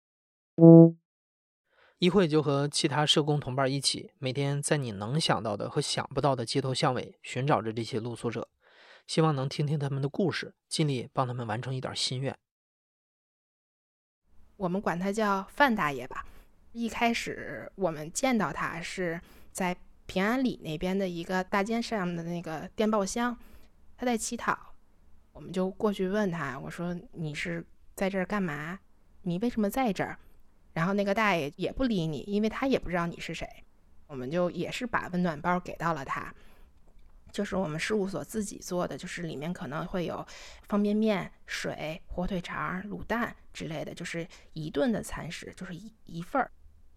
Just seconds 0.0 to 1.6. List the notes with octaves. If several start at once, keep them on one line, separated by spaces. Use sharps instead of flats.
E3